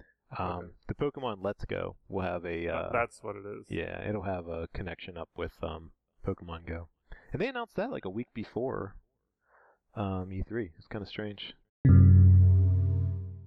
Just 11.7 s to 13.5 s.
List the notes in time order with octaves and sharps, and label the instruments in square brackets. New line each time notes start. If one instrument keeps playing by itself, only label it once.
[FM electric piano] F#2 C3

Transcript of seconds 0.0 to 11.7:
Um, Okay. The Pokemon Let's Go will have a uh, That's what it is. yeah, it'll have a connection up with um, Pokemon Go, and they announced that like a week before um, E3. It's kind of strange.